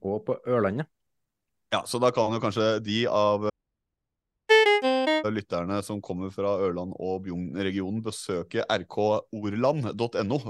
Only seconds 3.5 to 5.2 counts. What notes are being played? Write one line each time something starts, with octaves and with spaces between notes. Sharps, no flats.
A4
G#4
C4
D#4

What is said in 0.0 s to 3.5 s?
og på Ørlandet. Ja, så da kan jo kanskje de av